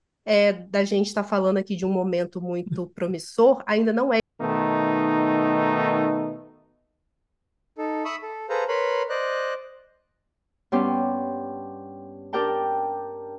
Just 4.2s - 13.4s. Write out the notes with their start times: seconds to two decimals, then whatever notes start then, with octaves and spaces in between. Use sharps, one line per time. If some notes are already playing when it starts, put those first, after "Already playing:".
4.41 B2 D#3 A3 D#4
7.78 D#4 A4
8.05 E5 B5 C#6 D#6 E6
8.22 A4
8.49 G#4 A4 B4 C5 F5 A#5
8.68 A#4 B4 C#5 B5 C6
9.09 C5 D5 D#5 F#6
10.72 G2 B3 C#4 G4 C6
12.33 D4 G4 A#4 D5 G5 A5